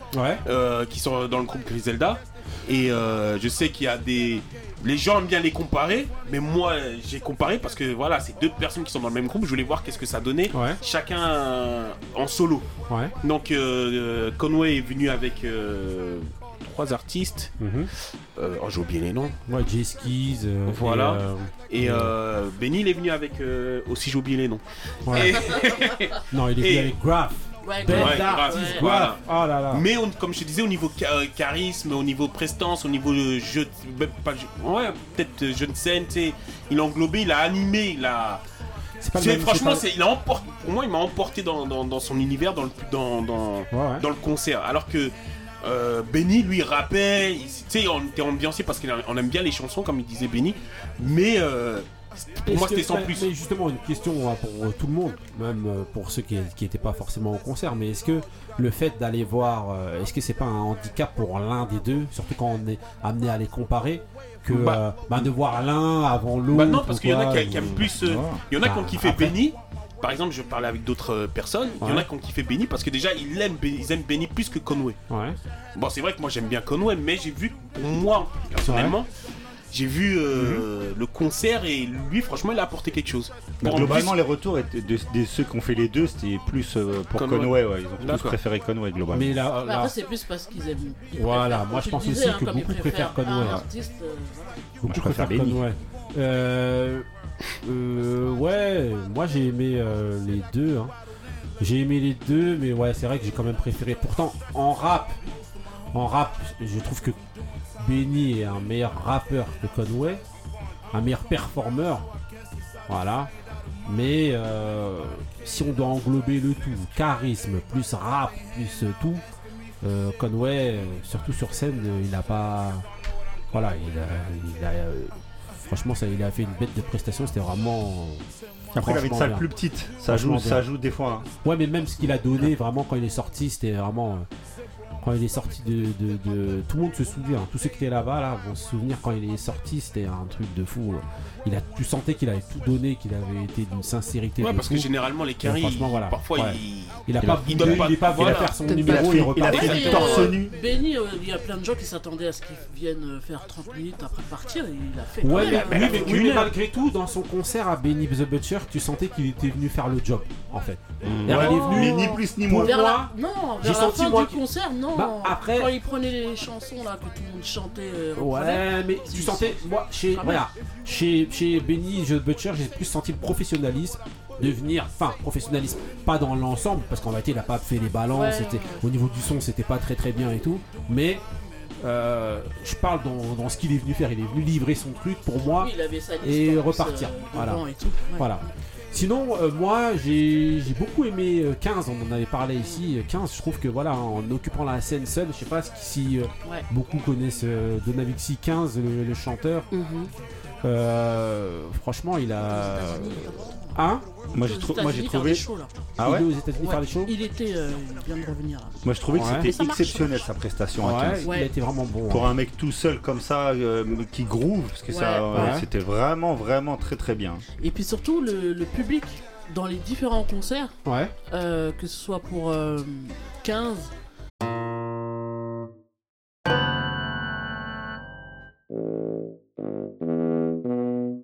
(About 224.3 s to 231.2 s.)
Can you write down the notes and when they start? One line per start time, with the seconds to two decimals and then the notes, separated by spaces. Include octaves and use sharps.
224.41 A#2
226.46 F#1 D#2 F3 A3 B3 F#6 G6 F#7
228.70 A1
229.57 G#1
230.01 E2
230.64 B2